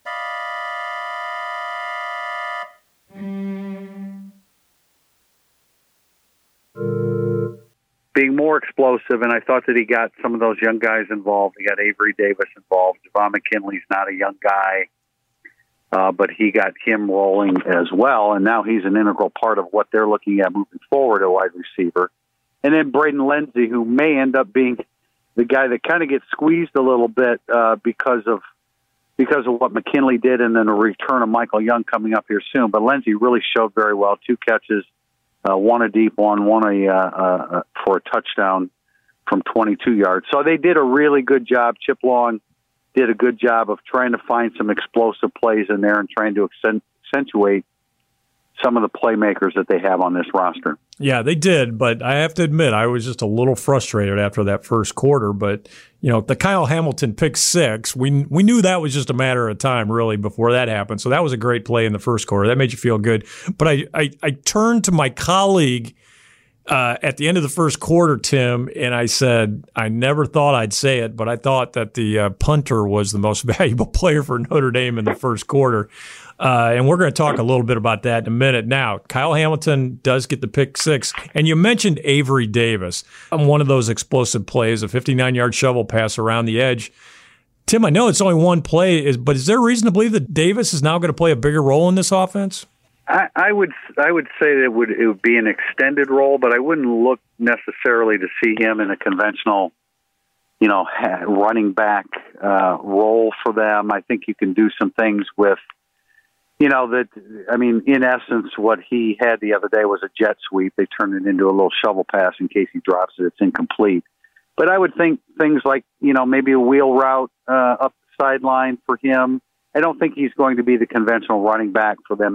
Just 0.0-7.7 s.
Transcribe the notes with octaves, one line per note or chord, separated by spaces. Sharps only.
D5 D#5 F5 B5
G3
A#2 D3 G3 F4 A4 A#4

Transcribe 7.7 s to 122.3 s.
being more explosive, and I thought that he got some of those young guys involved. He got Avery Davis involved. Javon McKinley's not a young guy uh, but he got him rolling as well, and now he's an integral part of what they're looking at moving forward, a wide receiver. And then Braden Lenzy, who may end up being the guy that kind of gets squeezed a little bit uh, because of because of what McKinley did, and then a return of Michael Young coming up here soon. But Lenzy really showed very well. Two catches, uh, one a deep one, one a uh, uh, for a touchdown from 22 yards. So they did a really good job. Chip Long did a good job of trying to find some explosive plays in there and trying to accentuate some of the playmakers that they have on this roster. Yeah, they did, but I have to admit I was just a little frustrated after that first quarter. But you know, the Kyle Hamilton pick six, we we knew that was just a matter of time, really, before that happened. So that was a great play in the first quarter. That made you feel good. But I I, I turned to my colleague uh, at the end of the first quarter, Tim, and I said, I never thought I'd say it, but I thought that the uh, punter was the most valuable player for Notre Dame in the first quarter. Uh, and we're going to talk a little bit about that in a minute. Now, Kyle Hamilton does get the pick six. And you mentioned Avery Davis on one of those explosive plays, a 59 yard shovel pass around the edge. Tim, I know it's only one play, but is there reason to believe that Davis is now going to play a bigger role in this offense? I, I would I would say that it would it would be an extended role, but I wouldn't look necessarily to see him in a conventional, you know, running back uh, role for them. I think you can do some things with, you know, that I mean, in essence, what he had the other day was a jet sweep. They turned it into a little shovel pass in case he drops it; it's incomplete. But I would think things like you know maybe a wheel route uh, up the sideline for him I don't think he's going to be the conventional running back for them.